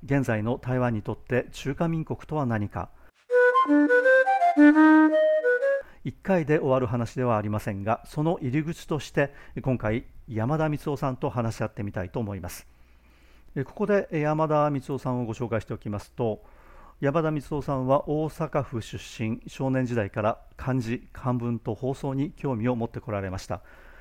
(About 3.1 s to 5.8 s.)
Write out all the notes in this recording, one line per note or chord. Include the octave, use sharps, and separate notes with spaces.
B4
C6
D4
B4
C5
G5
F5
D4
D#4
D#5
B4
C#5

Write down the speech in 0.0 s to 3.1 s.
現在の台湾にとって中華民国とは何か。